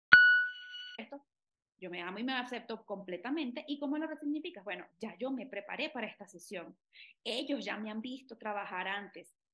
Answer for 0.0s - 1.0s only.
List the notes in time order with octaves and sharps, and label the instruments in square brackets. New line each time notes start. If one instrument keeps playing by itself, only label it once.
[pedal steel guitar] F#6